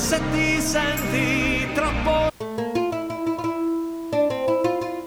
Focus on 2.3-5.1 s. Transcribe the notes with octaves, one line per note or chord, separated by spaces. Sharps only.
A3
A#3
F4
E4
E4
E4
F4
E4
D4
C4
E4
F4
F4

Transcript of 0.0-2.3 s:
se ti senti troppo